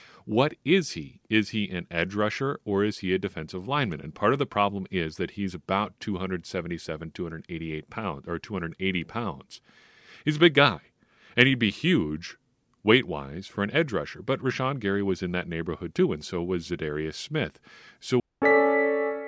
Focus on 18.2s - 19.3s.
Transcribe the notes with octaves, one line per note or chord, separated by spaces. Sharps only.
C#4 A4 D5 B6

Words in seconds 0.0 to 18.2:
What is he? Is he an edge rusher or is he a defensive lineman? And part of the problem is that he's about 277, 288 pounds, or 280 pounds. He's a big guy, and he'd be huge weight wise for an edge rusher. But Rashan Gary was in that neighborhood too, and so was Za'Darius Smith. So